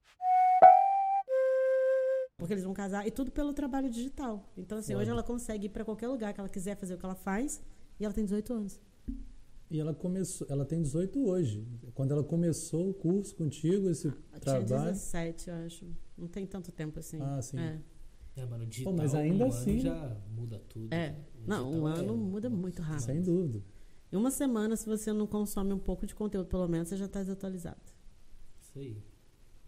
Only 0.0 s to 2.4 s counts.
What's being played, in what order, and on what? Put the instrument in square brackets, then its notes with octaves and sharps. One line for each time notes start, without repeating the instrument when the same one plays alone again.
[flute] F#5
[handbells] E5 F#5 [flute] G5
[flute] C5